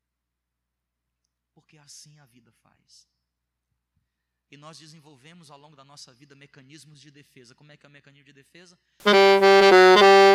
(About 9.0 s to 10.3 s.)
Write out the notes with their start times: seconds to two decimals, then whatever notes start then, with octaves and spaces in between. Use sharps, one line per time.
9.07 G#3
9.13 G3
9.42 G3
9.61 G3
9.72 F#3
9.96 G#3
10.01 G3